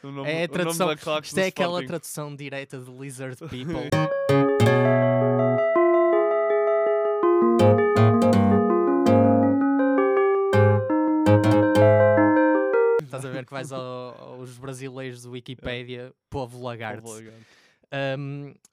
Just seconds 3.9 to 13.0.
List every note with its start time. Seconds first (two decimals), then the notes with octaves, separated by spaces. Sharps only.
3.92 D#3 C#5
4.12 C#5
4.29 C#3 G#4
4.49 G#4
4.60 A#2
4.66 B2 C#5
4.85 E5
5.02 C#5
5.21 G#4
5.39 E5
5.58 E5
5.76 F4
5.94 E5
6.13 G#4
6.31 E5
6.50 G#4
6.67 E5
6.86 G#4
7.05 G#4
7.23 F4
7.42 A#3
7.59 G#2 G#4
7.78 G#4
7.96 A2 A#3
8.14 A#3
8.22 G#2
8.33 G2 A#3
8.51 G#4
8.70 F4
8.88 C#4
9.06 G#2 A#3
9.24 C#4
9.43 C#4
9.61 C#4
9.79 C5
9.98 G4
10.17 G4
10.35 G4
10.53 G#2 C5
10.71 C5
10.90 D#4
11.08 D#4
11.26 G#2 C5
11.44 A2 D#4
11.51 G#2
11.63 C5
11.75 G#2
11.82 E5
12.00 C5
12.17 D#4
12.36 C5
12.55 G4
12.73 A#4